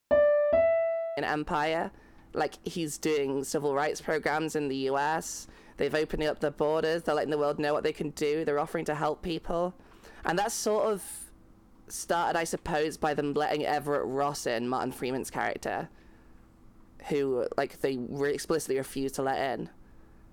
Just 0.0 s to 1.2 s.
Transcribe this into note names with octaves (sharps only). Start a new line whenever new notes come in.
D5
E5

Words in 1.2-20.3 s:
an empire. Like he's doing civil rights programs in the U.S. They've opened up the borders. They're letting the world know what they can do. They're offering to help people, and that's sort of started, I suppose, by them letting Everett Ross in, Martin Freeman's character, who like they re- explicitly refused to let in.